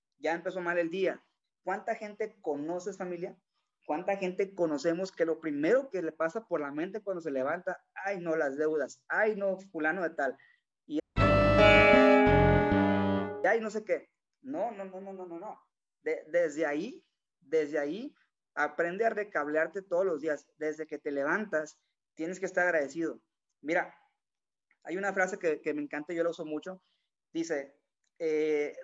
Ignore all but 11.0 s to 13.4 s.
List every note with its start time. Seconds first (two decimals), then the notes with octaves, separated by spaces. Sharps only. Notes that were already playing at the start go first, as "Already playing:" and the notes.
11.18 G#1 G2 D5 E5
11.58 G#3
11.93 B3 C4
12.27 F1 D4
12.72 G2